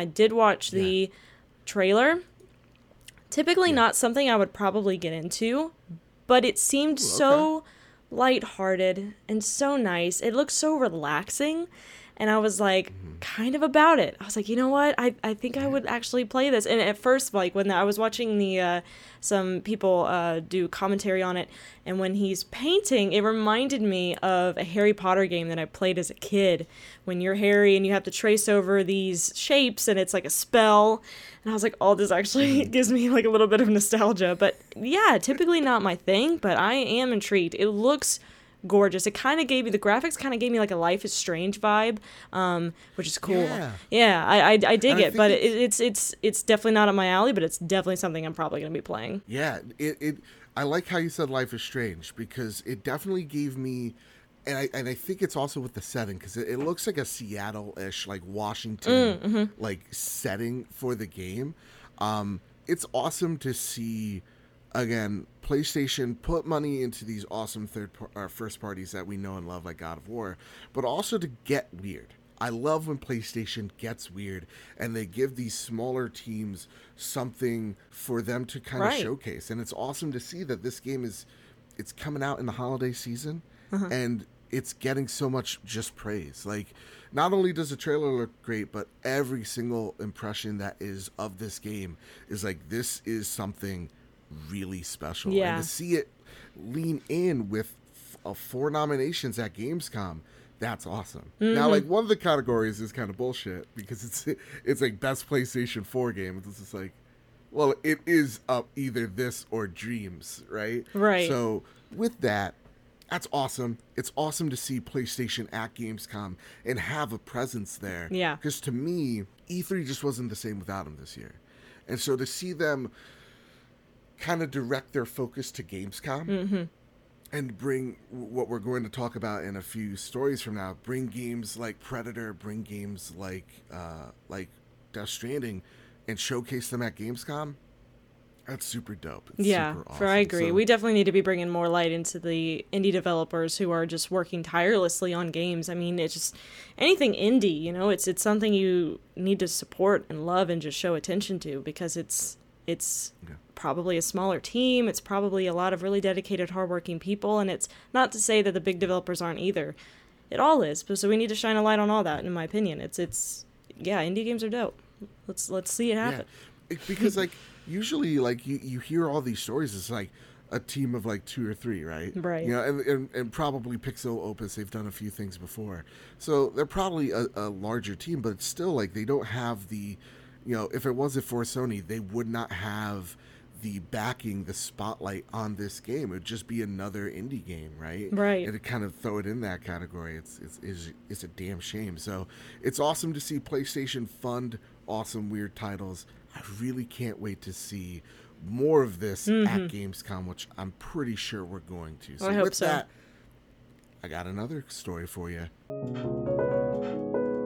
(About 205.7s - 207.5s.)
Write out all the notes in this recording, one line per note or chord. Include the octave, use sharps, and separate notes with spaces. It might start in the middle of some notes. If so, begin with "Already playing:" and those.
Already playing: C#3 D#5
B2
C#2
C#2 C#5
B4
B3 C#5
G#3
D#3
B3 B4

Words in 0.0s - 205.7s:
I did watch the trailer. Typically, not something I would probably get into, but it seemed so lighthearted and so nice. It looked so relaxing. And I was like, kind of about it. I was like, you know what? I, I think I would actually play this. And at first, like when I was watching the uh, some people uh, do commentary on it, and when he's painting, it reminded me of a Harry Potter game that I played as a kid. When you're Harry and you have to trace over these shapes, and it's like a spell. And I was like, oh, this actually gives me like a little bit of nostalgia. But yeah, typically not my thing, but I am intrigued. It looks gorgeous. It kind of gave me the graphics kind of gave me like a Life is Strange vibe, um, which is cool. Yeah. Yeah, I I, I dig And I it, but think it, it's it's it's definitely not up my alley, but it's definitely something I'm probably gonna be playing. Yeah, it, it I like how you said Life is Strange because it definitely gave me and I and I think it's also with the setting because it, it looks like a Seattle-ish like Washington like setting for the game. Um, it's awesome to see again PlayStation put money into these awesome third par- or first parties that we know and love like God of War, but also to get weird. I love when PlayStation gets weird and they give these smaller teams something for them to kind of showcase. And it's awesome to see that this game is it's coming out in the holiday season uh-huh. and it's getting so much just praise. Like not only does the trailer look great, but every single impression that is of this game is like this is something really special. Yeah. And to see it lean in with uh, four nominations at Gamescom. That's awesome. Now, like one of the categories is kind of bullshit because it's it's like best PlayStation Four game. It's just like, well, it is up either this or Dreams, right? Right. So with that, that's awesome. It's awesome to see PlayStation at Gamescom and have a presence there. Yeah. Because to me, E3 just wasn't the same without them this year. And so to see them kind of direct their focus to Gamescom and bring what we're going to talk about in a few stories from now, bring games like Predator, bring games like uh, like Death Stranding, and showcase them at Gamescom. That's super dope. It's Yeah, super for I agree. So- we definitely need to be bringing more light into the indie developers who are just working tirelessly on games. I mean, it's just anything indie, you know, it's it's something you need to support and love and just show attention to because it's it's Yeah. Probably a smaller team. It's probably a lot of really dedicated, hardworking people, and it's not to say that the big developers aren't either. It all is, but so we need to shine a light on all that. In my opinion, it's it's yeah, indie games are dope. Let's let's see it happen. Yeah, because like usually like you, you hear all these stories. It's like a team of like two or three, right? Right. You know, and, and, and probably Pixelopus. They've done a few things before, so they're probably a, a larger team. But it's still like they don't have the, you know, if it wasn't for Sony, they would not have the backing, the spotlight on this game. It would just be another indie game, right? Right. And to kind of throw it in that category, it's it's is it's a damn shame. So it's awesome to see PlayStation fund awesome weird titles. I really can't wait to see more of this at Gamescom, which I'm pretty sure we're going to. So Mm-hmm. I hope with so. that, I got another story for you.